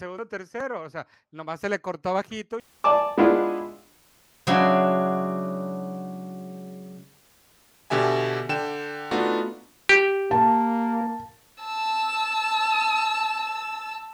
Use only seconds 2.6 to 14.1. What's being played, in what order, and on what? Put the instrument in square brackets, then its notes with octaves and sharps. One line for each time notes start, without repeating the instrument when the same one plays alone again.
[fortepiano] D5 G#5 A5 D6
G#3 B3 D4 E4 F4 G#4
[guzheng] C#3 F#3 G#3 D4 E4 F#4
[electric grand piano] B2 D3 G4 E5 G#5
D3 G5 E7
A3 B3 D4 D#4 F4 F#4
[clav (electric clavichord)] G4
[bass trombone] A#3 [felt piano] A5
[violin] A5 E6